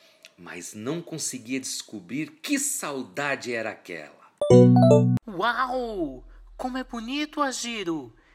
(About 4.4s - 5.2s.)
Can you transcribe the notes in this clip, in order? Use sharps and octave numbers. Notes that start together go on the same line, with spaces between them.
D5
B2 F#3 B3 F#4 B4
F#5
E5
A4 D5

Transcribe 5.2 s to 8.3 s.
Uau! Como é bonito, Agiro!